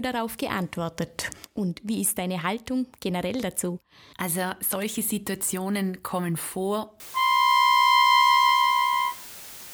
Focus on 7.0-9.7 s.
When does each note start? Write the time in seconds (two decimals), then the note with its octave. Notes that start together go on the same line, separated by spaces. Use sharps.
7.17 B5 C6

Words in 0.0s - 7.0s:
darauf geantwortet? Und wie ist deine Haltung generell dazu? Also solche Situationen kommen vor